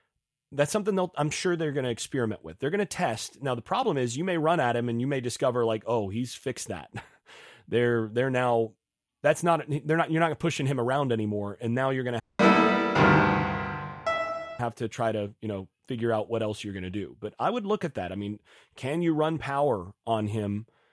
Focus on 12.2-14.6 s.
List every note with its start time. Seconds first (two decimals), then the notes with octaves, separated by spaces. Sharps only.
12.39 G3 A#3 B3 E4 A4
12.95 D2 G2 C3 D#3
14.06 E5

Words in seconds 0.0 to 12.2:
That's something they'll I'm sure they're going to experiment with. They're going to test. Now the problem is you may run at him and you may discover like, oh, he's fixed that. they're they're now that's not they're not you're not pushing him around anymore, and now you're going to